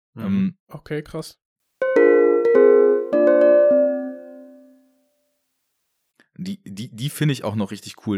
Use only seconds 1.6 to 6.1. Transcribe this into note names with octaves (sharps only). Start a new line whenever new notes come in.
C5
D4 F4 G#4 A#4
A#4
C4 F4 G#4 C5
A#3 D4 F4 D5
C5
D5
C4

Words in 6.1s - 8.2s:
die, die, die finde ich auch noch richtig cool.